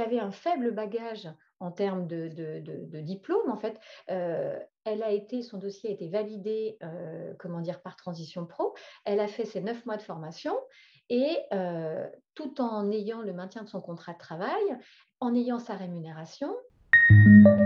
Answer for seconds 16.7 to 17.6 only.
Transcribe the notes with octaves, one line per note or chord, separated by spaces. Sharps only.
A#6
G#2
G#3
D5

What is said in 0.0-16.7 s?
avait un faible bagage en termes de, de, diplôme, en fait. Euh, elle a été, son dossier a été validé, euh, comment dire, par Transition Pro. Elle a fait ses neuf mois de formation et euh, tout en ayant le maintien de son contrat de travail, en ayant sa rémunération,